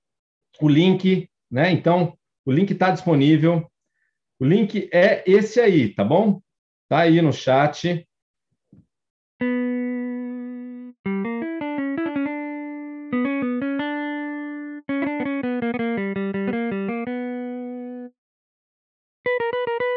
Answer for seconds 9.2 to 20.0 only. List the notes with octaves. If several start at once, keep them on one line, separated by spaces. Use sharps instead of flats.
B3
G3
A#3
E4
D4
C#4
E4
D4
C#4
D4
B3
C#4
B3
C#4
D4
C#4
E4
D4
B3
C#4
B3
A#3
B3
A#3
G3
G3
G3
B3
A#3
G3
A#3
B3
B4
A#4
B4
A#4
B4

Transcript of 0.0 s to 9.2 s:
o link, né? Então o link está disponível. O link é esse aí, tá bom? Tá aí no chat